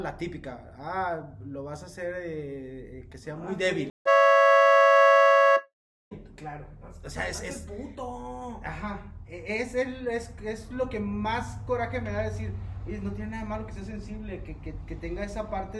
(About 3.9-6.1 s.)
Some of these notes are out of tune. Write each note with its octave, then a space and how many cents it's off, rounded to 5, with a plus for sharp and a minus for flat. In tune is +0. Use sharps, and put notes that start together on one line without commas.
C#5 +0 E5 +0